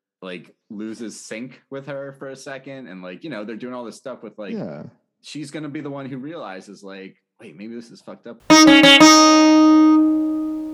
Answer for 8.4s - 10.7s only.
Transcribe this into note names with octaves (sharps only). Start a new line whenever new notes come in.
D#4
C#4
C#4
D#4